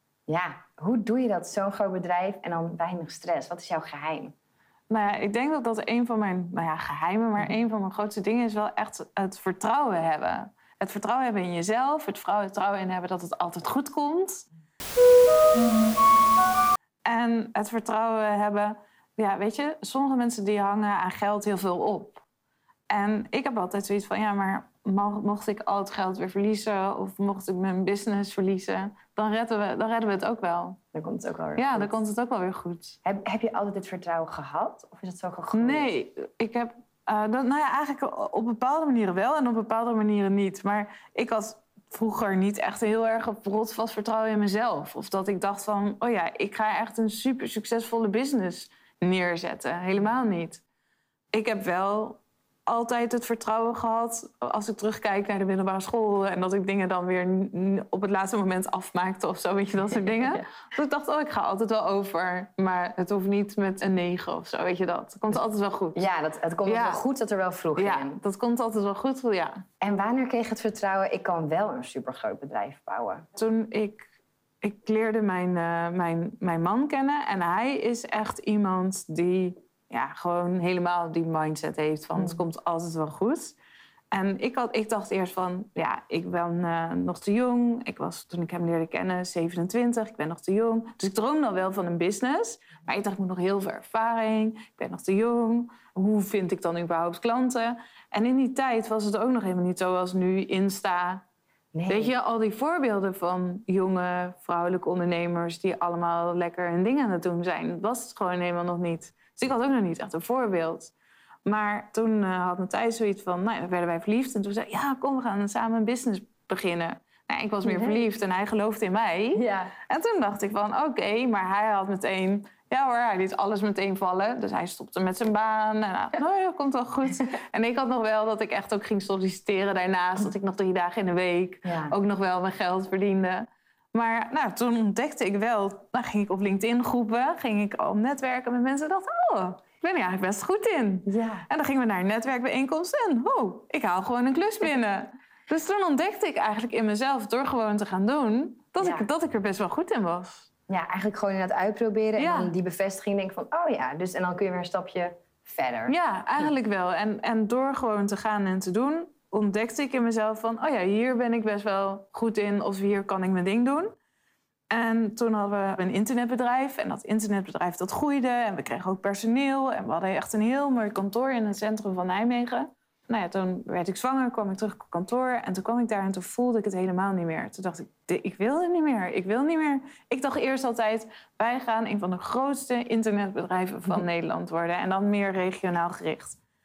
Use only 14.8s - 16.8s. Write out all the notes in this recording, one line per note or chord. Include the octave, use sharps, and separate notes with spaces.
B4
D#5
A#3
A3
C#6
F#5
D6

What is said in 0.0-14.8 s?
Ja, hoe doe je dat? Zo'n groot bedrijf en dan weinig stress. Wat is jouw geheim? Nou ja, ik denk dat dat een van mijn nou ja, geheimen, maar een van mijn grootste dingen is wel echt het vertrouwen hebben. Het vertrouwen hebben in jezelf, het vertrouwen in hebben dat het altijd goed komt.